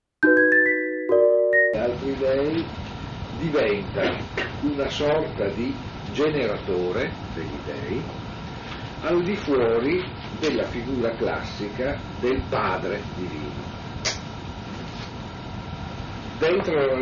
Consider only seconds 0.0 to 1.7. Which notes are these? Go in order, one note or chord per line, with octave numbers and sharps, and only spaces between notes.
D#4 F#4 B4 G6
G#6
A6
B6
F#4 A#4 D5
A#6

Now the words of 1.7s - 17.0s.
altri dei diventa una sorta di generatore degli dei al di fuori della figura classica del padre divino. Dentro